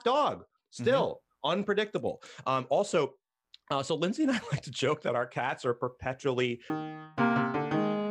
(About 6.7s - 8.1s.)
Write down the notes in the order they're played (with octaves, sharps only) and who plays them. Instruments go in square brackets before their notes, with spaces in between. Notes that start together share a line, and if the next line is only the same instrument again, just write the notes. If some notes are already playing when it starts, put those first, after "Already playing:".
Already playing: [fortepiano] D#3
[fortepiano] C3 [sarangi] A#3
[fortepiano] C3
D3
[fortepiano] D#3 [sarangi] G#3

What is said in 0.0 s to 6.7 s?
dog, still mm-hmm. unpredictable. Um, also, uh, so Lindsay and I like to joke that our cats are perpetually